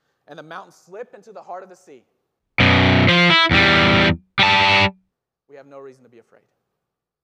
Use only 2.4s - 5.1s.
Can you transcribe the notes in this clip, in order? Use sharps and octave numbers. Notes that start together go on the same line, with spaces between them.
F#2 B2
F3 C5
E4
E2 G3
G3 A5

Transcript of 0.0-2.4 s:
and the mountains slip into the heart of the sea,